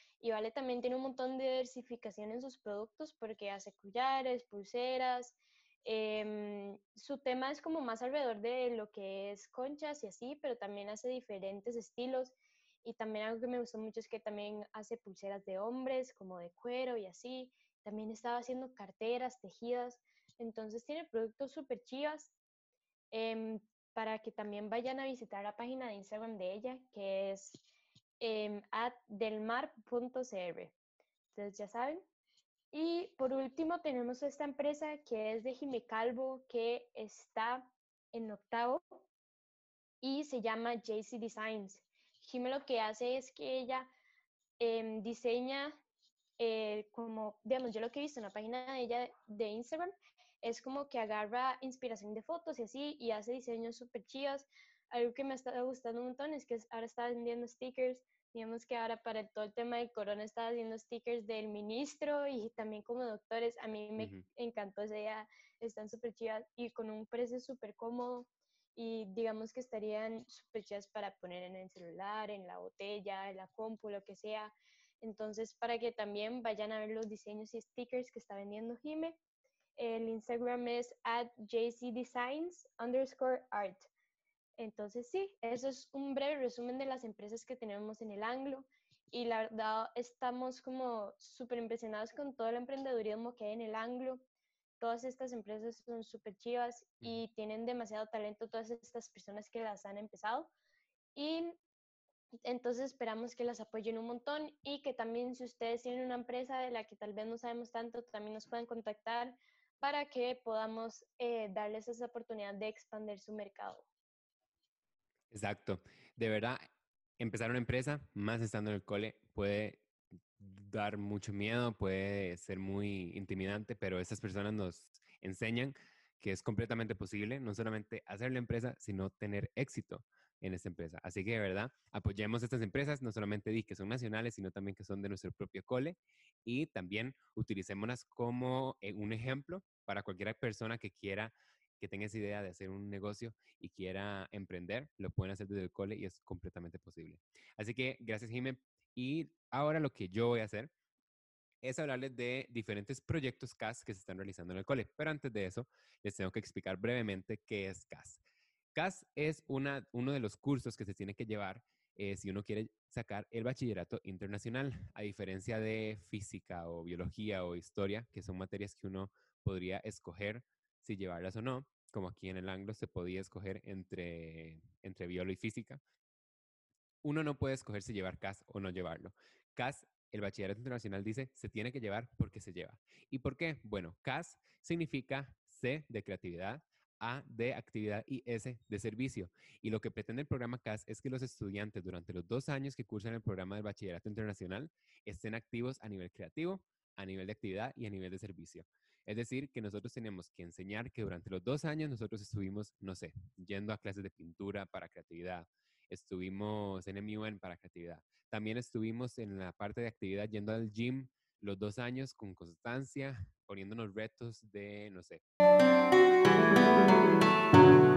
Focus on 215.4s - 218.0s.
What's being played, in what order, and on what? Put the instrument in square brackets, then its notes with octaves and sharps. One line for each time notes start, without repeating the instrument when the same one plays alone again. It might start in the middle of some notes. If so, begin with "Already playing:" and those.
Already playing: [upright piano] F#3 [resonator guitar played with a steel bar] D4
[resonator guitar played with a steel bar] C4
F#4
[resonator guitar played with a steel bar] E3 [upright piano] G3
[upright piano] A3
G3
[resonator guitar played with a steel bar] B3
[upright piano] A3
G3
[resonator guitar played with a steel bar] F#3 [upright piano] A3
[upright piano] E3 G3
[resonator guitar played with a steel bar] A3
[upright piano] B2 D3 [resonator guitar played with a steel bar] F#3